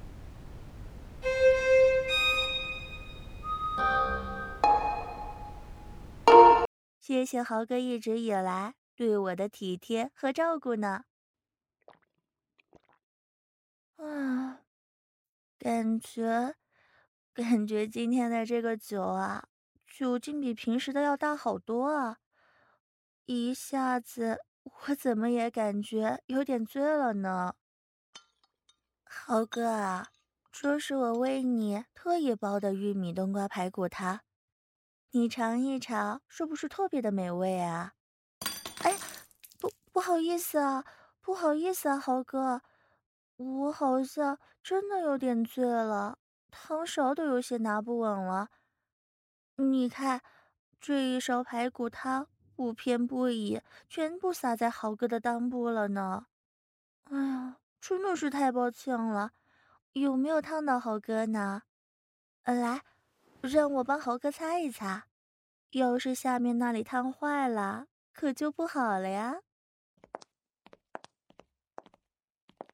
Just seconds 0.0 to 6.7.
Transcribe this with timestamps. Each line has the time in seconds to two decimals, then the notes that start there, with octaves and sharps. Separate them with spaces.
1.23 C5
1.53 C5
2.10 D#6
3.44 D#6
3.78 C2 G5
4.64 G#5
6.28 F4 A4 A#4